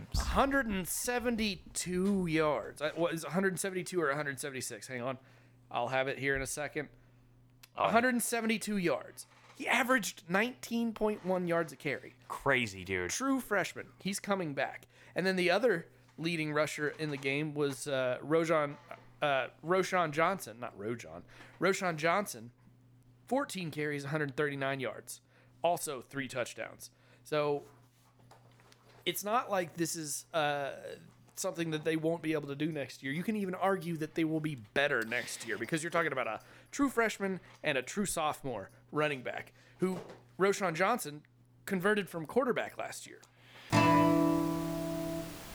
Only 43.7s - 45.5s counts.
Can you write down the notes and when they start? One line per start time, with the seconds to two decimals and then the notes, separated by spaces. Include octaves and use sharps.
43.73 E3 D4 E4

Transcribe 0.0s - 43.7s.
172 yards. Uh, What is 172 or 176? Hang on. I'll have it here in a second. 172 yards. He averaged 19.1 yards a carry. Crazy, dude. True freshman. He's coming back. And then the other leading rusher in the game was uh, Rojan, uh, Roschon Johnson. Not Rojan. Roschon Johnson. 14 carries, 139 yards. Also three touchdowns. So it's not like this is uh, something that they won't be able to do next year. You can even argue that they will be better next year because you're talking about a true freshman and a true sophomore running back who Roschon Johnson converted from quarterback last year.